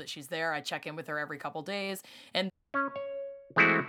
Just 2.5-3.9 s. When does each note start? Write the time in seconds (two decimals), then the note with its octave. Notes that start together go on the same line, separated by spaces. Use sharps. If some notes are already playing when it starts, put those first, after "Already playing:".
2.74 C#4
2.96 C#5
3.56 E3 G#3 A3 C4 E4 F#4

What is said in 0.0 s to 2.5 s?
that she's there. I check in with her every couple days, and